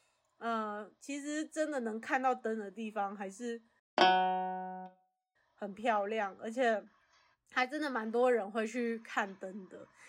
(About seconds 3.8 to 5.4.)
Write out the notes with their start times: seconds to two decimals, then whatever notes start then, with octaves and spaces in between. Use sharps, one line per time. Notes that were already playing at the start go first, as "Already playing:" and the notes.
3.98 D#3 F#3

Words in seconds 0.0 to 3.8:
呃，其实真的能看到灯的地方还是